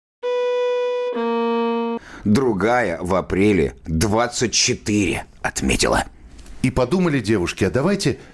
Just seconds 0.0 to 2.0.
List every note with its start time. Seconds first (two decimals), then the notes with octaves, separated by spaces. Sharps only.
0.23 B4
1.15 A#3